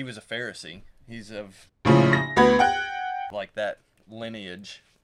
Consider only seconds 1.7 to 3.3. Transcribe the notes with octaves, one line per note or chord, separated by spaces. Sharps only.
A#1 A2 C#3 F3
A#6
D2 B3 F#5 B5 G#6
F#5 G5 F#6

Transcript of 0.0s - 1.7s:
was a Pharisee. He's of